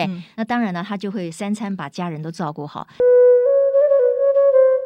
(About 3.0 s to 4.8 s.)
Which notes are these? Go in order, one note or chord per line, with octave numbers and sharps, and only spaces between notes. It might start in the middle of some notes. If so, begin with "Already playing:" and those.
Already playing: B4
C#5
C#5
D5
C#5
B4
C#5
C#5
C5